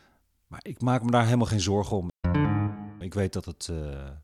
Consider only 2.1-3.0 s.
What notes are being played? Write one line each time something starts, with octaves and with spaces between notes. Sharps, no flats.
F2
D3
G#2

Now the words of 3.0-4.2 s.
Ik weet dat het